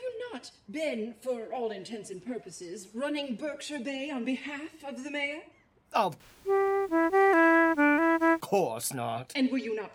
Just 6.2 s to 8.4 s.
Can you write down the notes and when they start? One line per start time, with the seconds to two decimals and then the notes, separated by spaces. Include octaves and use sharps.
6.46 G4
6.90 E4
7.11 G4
7.33 E4
7.76 D4
7.98 E4
8.20 E4